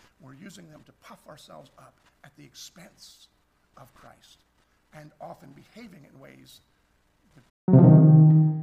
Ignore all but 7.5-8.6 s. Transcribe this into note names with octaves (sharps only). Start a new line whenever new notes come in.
F#3
C3
F3
D#3